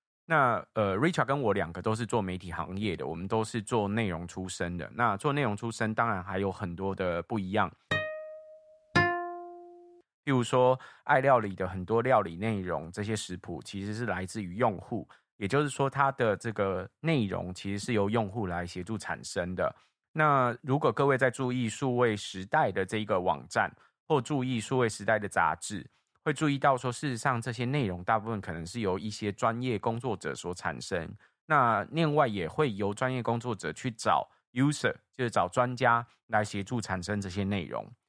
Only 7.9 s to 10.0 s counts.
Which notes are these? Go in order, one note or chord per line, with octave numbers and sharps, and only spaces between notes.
D#5
F4